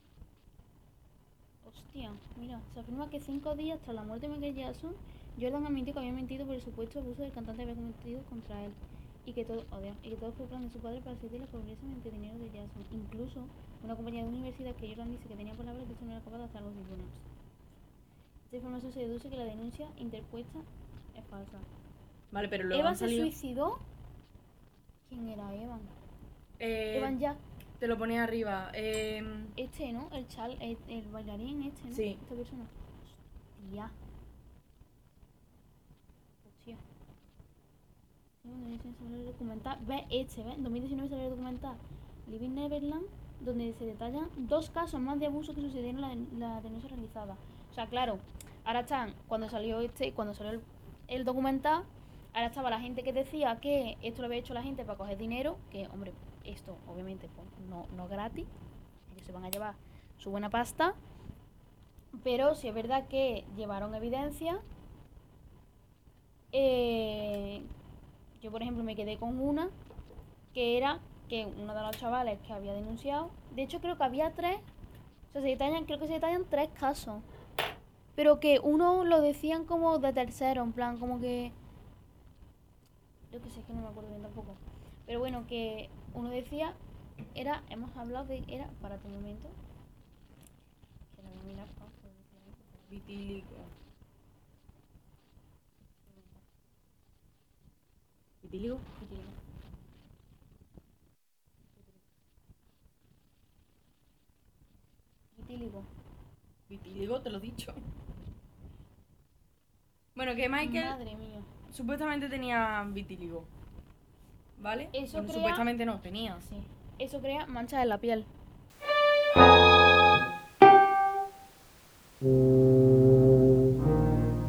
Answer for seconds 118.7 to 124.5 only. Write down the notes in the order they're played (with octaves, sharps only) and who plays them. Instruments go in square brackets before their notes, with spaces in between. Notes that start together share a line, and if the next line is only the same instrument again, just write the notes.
[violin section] D5
[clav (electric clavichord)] F2 B3 A#5 [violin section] G#5 D#6 G#6
[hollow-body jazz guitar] G4 [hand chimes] G5
[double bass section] A#1 [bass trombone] C3
[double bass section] A#1 D#3